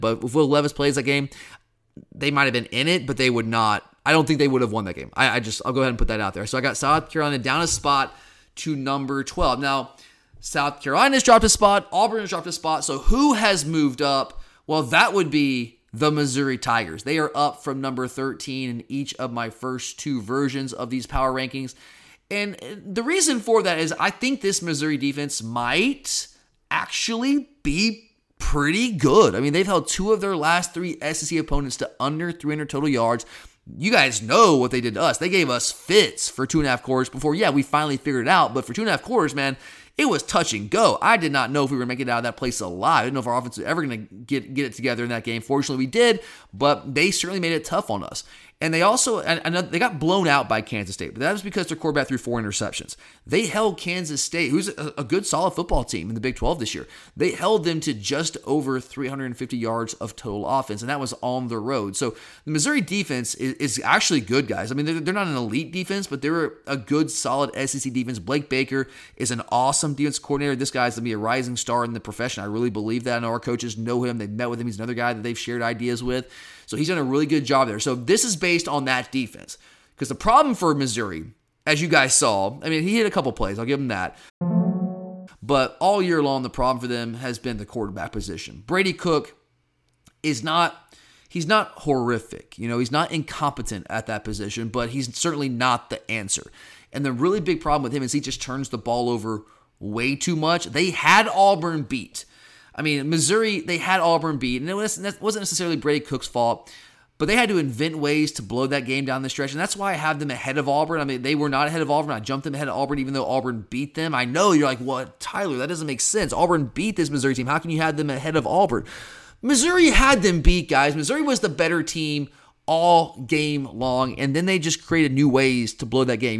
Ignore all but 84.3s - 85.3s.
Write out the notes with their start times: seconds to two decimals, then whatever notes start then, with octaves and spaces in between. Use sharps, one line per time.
84.41 F3
84.51 A3
84.60 F#3